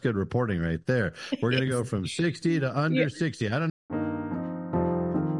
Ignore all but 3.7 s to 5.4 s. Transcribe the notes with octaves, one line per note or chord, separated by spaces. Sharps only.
G2 D#3 A#3 D#4
F3 C4 D#4
F2 C3 F3 G3 C4 D#4
D#3 F3 C4 F4 A#4